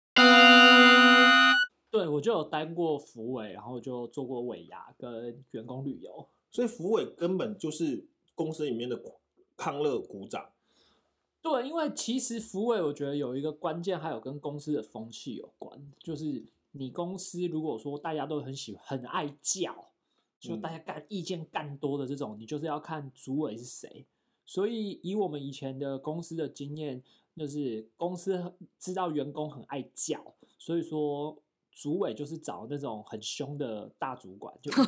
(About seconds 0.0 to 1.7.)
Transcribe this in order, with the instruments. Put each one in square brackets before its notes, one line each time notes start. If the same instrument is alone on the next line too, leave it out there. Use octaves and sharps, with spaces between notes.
[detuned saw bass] B3 [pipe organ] C4 D#6 [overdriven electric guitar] F5 [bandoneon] F#6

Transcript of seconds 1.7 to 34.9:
对我就有当过服委，然后就做过尾牙跟员工旅游。所以服委根本就是公司里面的康乐股长。对，因为其实服委我觉得有一个关键，还有跟公司的风气有关，就是你公司如果说大家都很喜很爱叫，就大家干意见干多的这种，你就是要看主委是谁。所以以我们以前的公司的经验，就是公司知道员工很爱叫，所以说主委就是找那种很凶的大主管，就